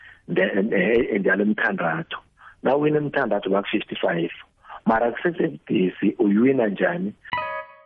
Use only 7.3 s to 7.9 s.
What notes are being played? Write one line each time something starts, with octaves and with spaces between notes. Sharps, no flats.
C#5 D#5 B5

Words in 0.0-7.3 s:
then njalo emthandathu nawina emthandathu baku 55 mara kusesebudisi uyiwina njani